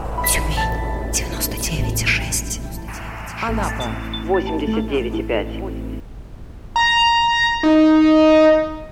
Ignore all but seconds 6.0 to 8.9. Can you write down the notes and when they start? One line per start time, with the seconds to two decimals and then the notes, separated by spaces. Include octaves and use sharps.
6.76 A#5
7.63 D#4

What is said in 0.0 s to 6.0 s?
Тюмень. 99,6. Анапа. 89,5.